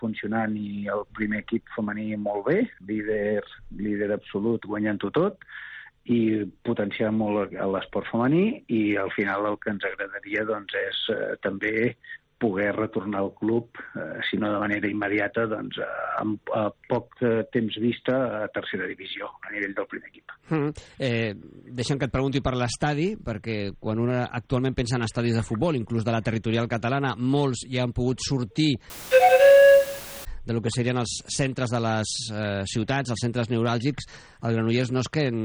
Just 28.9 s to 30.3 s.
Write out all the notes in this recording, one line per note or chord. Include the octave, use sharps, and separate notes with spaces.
C5
F#5
C5
C#5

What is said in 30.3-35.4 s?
de lo que serien els centres de les eh, ciutats, els centres neuràlgics. El Granollers no és que